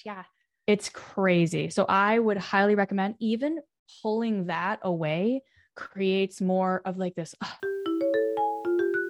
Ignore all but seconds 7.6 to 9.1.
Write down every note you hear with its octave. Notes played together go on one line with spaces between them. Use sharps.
G4
E4
C#5
A4
G#5
F4
G4
F#6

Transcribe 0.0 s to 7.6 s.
Yeah. It's crazy. So I would highly recommend even pulling that away creates more of like this,